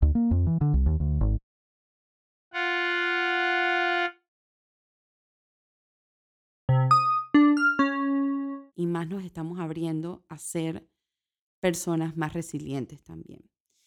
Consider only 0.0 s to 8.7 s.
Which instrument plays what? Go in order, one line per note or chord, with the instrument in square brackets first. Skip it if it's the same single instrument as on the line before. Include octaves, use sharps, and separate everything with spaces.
[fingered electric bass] D2
A#3
F2
E3
D3
C2
D#2
D2
G#1
[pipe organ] F4 F#5
[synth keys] C3
D#6
D4
F6
C#4